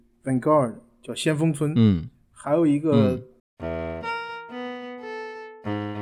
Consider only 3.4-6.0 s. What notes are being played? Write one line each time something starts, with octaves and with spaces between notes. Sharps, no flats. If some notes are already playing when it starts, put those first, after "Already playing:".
E2
A#4
B3
A4
G#2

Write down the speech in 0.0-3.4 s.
Vanguard，叫先锋村，嗯还有一个嗯